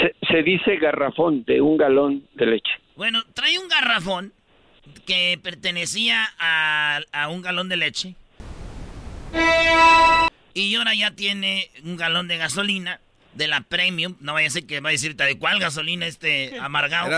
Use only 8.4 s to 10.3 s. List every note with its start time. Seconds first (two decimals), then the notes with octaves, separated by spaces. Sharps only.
9.35 E4 E5
9.73 B5 E6